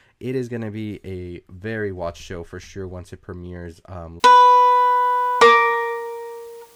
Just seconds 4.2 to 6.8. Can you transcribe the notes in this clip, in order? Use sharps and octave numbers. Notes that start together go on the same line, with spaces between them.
B4
A#4 D6